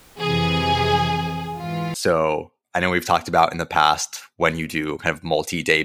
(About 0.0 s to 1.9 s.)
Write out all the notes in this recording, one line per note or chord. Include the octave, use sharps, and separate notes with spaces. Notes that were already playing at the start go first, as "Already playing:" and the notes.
F2 C3 E3 G#4
G#2 E3 F4